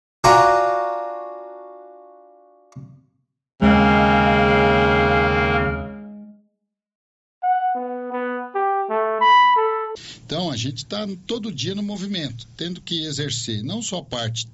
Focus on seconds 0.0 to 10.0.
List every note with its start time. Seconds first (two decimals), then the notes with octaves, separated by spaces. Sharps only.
0.24 D4 F4 F#4 F#5 G#5 A#5
3.62 D#2 C#3 G#3 A#3 C4 A#4 F5
7.43 F#5
7.75 B3
8.12 B3
8.55 G4
8.90 A3
9.21 B5
9.56 A4